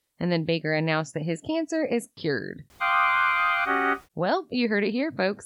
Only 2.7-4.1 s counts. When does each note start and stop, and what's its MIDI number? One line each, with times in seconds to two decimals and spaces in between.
2.80 3.64 77
2.80 3.64 79
2.80 3.64 84
2.80 3.64 86
2.80 3.64 87
2.80 3.64 90
3.66 3.93 61
3.66 3.93 66
3.66 3.93 67
3.66 3.93 75
3.66 3.93 78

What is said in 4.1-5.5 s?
Well, you heard it here, folks.